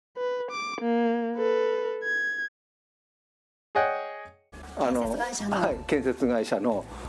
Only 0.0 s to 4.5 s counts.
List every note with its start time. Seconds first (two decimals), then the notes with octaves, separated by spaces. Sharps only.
0.17 B4
0.51 D6
0.81 A#3
1.37 A4 B4
2.03 G#6
3.75 G#4 C#5 D#5 F#5 G5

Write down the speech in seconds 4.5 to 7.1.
あの建設会社の,、はい、建設会社の